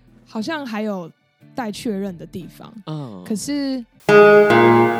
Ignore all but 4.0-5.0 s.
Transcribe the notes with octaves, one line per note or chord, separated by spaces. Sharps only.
G#3
A#2